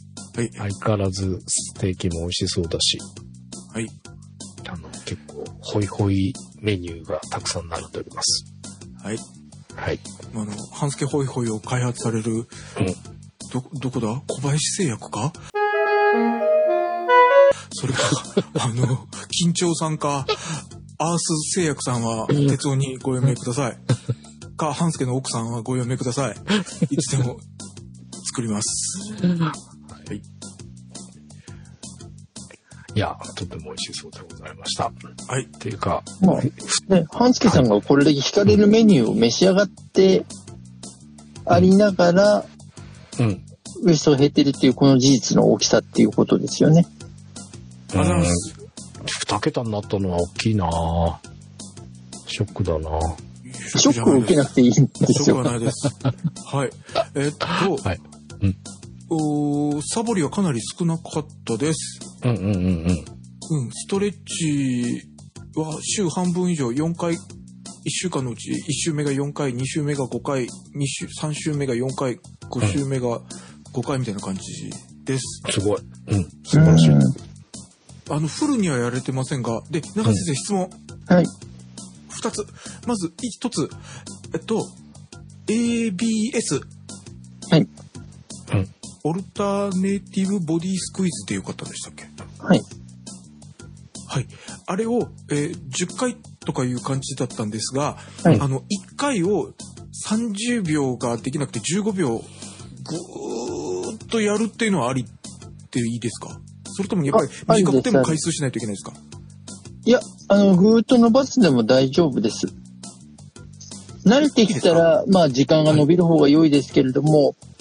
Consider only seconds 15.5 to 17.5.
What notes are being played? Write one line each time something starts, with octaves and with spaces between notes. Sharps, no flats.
G#4
E5
G#4
A#3
D#5
F4
B4
C#5